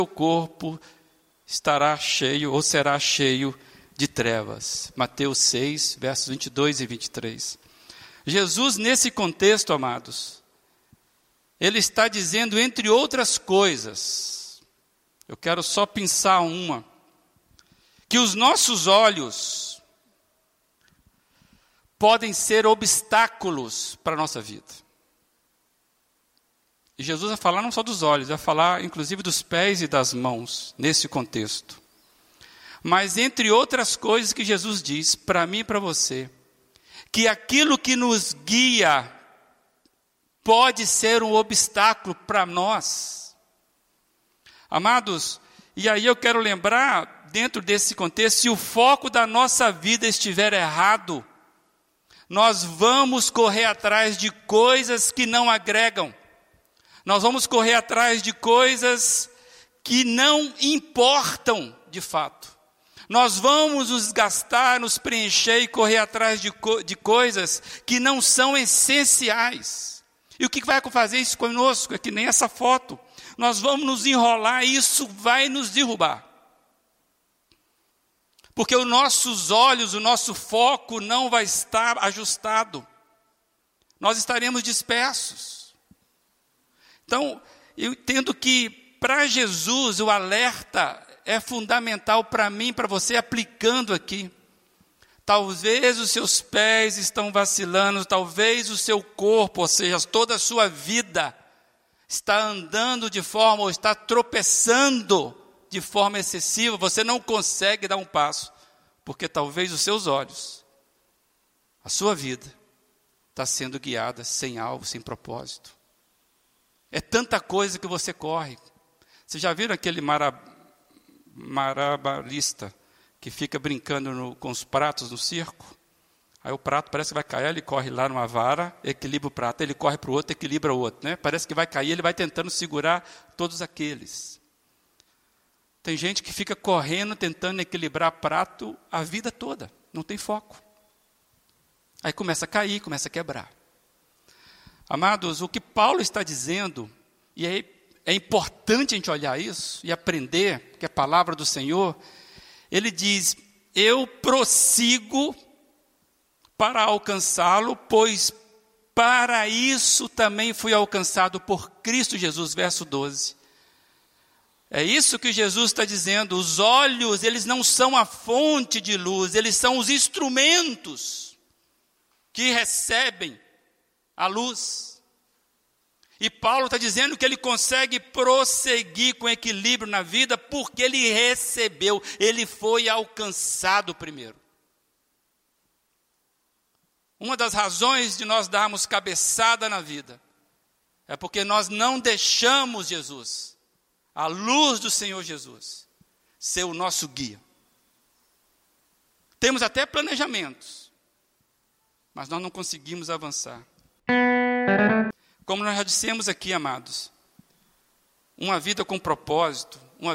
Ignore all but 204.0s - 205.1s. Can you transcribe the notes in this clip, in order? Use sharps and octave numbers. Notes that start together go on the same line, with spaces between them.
B3
G3
G#3
A3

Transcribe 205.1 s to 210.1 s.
Como nós já dissemos aqui, amados, uma vida com propósito, uma